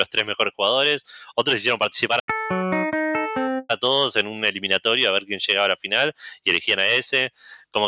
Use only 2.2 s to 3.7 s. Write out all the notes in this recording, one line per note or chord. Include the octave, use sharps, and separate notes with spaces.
A4
F#3
D#4
D#4
A4
C4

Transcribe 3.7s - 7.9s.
a todos en un eliminatorio a ver quién llegaba a la final y elegían a ese, como